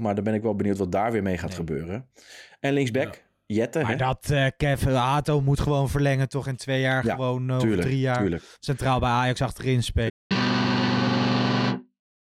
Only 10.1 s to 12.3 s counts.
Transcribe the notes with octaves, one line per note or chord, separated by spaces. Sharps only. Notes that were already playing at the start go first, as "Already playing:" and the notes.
B2 G3